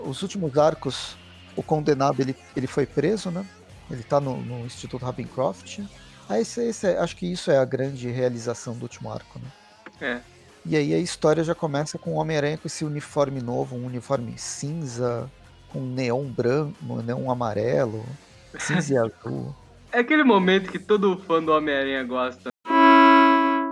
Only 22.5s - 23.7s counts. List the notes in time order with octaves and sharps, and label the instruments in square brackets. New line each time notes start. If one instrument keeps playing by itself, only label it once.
[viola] C#4 E4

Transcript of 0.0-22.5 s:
os últimos arcos, o condenado ele, ele foi preso, né? Ele está no, no, Instituto Ravencroft. Ah, esse, esse é, acho que isso é a grande realização do último arco, né? É. E aí a história já começa com o Homem-Aranha com esse uniforme novo, um uniforme cinza, com neon branco, neon amarelo, cinza e azul. É aquele momento que todo fã do Homem-Aranha gosta,